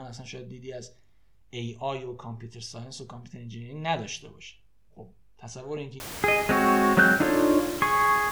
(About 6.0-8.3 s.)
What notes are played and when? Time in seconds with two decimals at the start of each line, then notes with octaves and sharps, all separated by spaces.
6.24 G#4 D#5
6.49 G#3 C4 F#4 C#5
6.97 F#3 G#3 C4 F#6 G6
7.20 D4 D#4 F4 A4 C#5
7.82 G#4 C#6